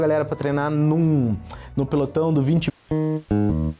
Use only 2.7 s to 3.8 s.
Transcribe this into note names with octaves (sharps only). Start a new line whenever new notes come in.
D#3
G#2
D#2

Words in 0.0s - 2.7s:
a galera para treinar num, no pelotão do 20